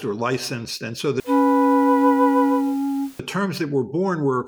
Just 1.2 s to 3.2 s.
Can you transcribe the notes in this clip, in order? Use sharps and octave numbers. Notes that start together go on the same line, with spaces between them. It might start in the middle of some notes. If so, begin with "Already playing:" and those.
C#4 B4